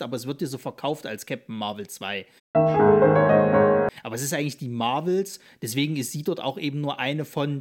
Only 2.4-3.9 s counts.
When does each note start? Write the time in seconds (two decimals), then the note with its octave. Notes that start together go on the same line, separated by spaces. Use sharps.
2.55 D#3 E5
2.74 G#4
2.79 G#2
2.88 A4
3.02 D#3 C5
3.15 C#5
3.28 G#2 D#5
3.53 G#2 C#5